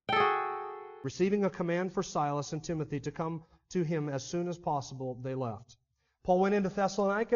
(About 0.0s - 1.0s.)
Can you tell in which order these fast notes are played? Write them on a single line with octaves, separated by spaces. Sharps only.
G5 A4 G#4 F#4